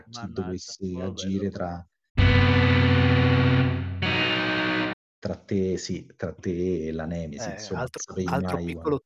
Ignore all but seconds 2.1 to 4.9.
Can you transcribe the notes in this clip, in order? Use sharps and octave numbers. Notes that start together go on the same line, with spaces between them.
F#2 C3 B3
F#3 D#4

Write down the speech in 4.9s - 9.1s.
tra, te, sì, tra te e la Nemesi. Eh, insomma, altro, altro piccolo quando...